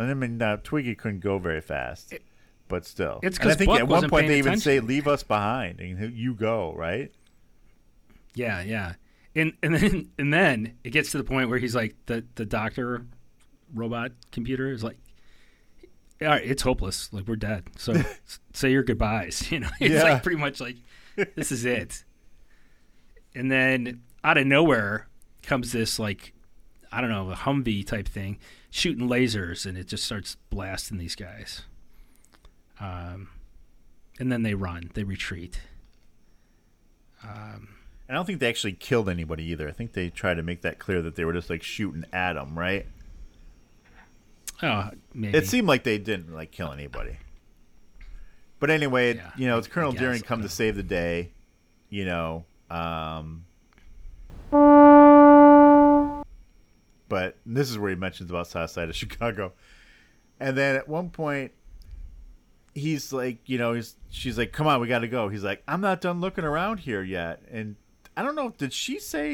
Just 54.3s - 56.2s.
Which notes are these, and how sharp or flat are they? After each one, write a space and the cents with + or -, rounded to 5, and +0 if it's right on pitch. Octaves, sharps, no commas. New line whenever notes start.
D4 -15